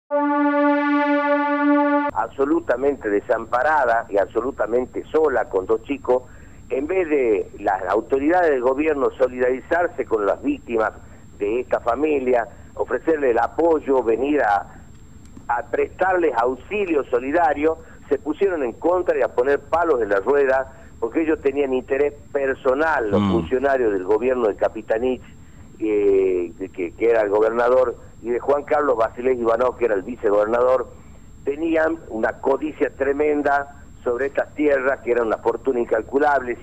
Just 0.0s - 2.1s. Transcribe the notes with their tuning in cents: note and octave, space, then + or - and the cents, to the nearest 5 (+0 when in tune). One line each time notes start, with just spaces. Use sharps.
D4 -25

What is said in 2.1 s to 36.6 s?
absolutamente desamparada y absolutamente sola con dos chicos, en vez de las autoridades del gobierno solidarizarse con las víctimas de esta familia, ofrecerle el apoyo, venir a, a prestarles auxilio solidario, se pusieron en contra y a poner palos en la rueda porque ellos tenían interés personal, los mm. funcionarios del gobierno de Capitanich, eh, que, era el gobernador, y de Juan Carlos Basilés Ivanov, que era el vicegobernador, tenían una codicia tremenda sobre estas tierras, que eran una fortuna incalculable,